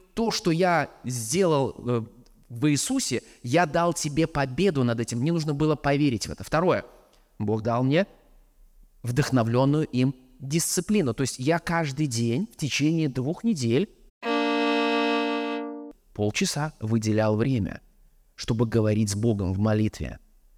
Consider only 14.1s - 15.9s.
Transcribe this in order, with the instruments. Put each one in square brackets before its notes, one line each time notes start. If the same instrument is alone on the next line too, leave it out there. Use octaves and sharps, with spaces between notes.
[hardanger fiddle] A#3 D4